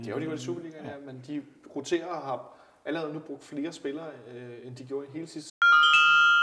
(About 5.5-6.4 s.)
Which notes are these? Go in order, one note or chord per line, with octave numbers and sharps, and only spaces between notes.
F6
D#6
G7
E7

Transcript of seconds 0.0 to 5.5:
det har de jo i Superligaen, ja. men de roterer og har allerede nu brugt flere spillere, øh, end de gjorde i hele sidste